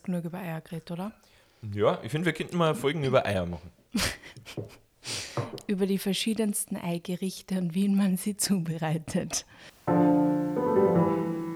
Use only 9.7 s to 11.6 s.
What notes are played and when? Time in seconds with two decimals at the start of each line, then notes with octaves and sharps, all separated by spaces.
9.87 D3 F3
10.56 B3
10.66 A3
10.76 G3
10.85 F3
10.95 E3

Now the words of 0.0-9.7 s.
genug über Eier geredet, oder? Ja, ich finde, wir könnten mal Folgen über Eier machen. über die verschiedensten Eigerichte und wie man sie zubereitet.